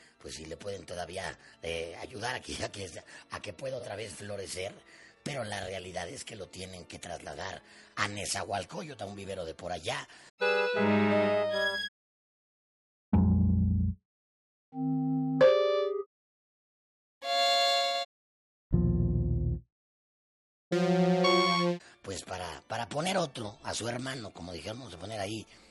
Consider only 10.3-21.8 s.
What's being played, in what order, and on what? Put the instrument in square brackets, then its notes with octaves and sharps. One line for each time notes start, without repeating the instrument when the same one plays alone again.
[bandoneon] G3 G#4 [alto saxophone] B4 [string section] E6
[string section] G#2 G3 D#4 [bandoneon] G#3 G#4 E5
[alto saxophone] D#5
[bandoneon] G3 [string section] G#6
[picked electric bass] A#1 F2 F#3 G#3
[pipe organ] D#3 C4
[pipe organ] G4 G#4 [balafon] C5 [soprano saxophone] D5
[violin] C#5 F5
[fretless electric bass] A#1 D#2 B2 F3
[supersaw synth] F3 [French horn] F#3
[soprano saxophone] C#6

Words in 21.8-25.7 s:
pues para, para poner otro a su hermano, como dijimos, poner ahí